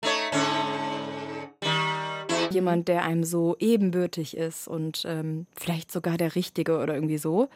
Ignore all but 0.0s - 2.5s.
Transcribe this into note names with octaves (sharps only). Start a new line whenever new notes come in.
A3 D#4 C#5
G#2 D3 C#4
D#3 G3
E2 E4